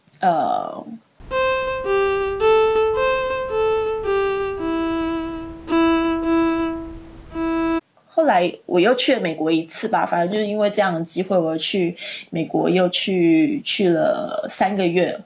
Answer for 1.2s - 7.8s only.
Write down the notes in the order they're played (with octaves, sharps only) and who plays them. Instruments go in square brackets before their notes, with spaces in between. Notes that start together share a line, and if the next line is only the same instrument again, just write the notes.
[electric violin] C5
G4
A4
C5
A4
G4
E4
E4
E4
E4